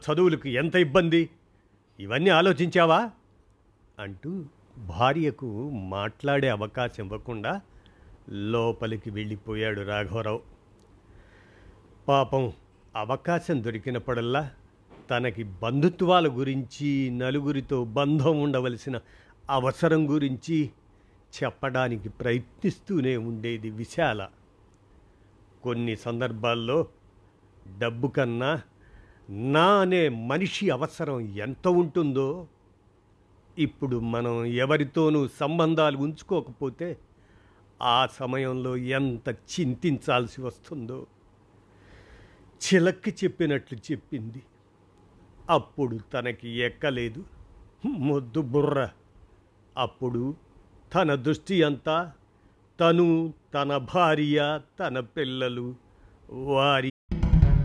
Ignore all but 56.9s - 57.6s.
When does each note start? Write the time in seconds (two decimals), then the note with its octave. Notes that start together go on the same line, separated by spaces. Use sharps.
57.11 E3
57.23 E3
57.33 D#3
57.42 C#3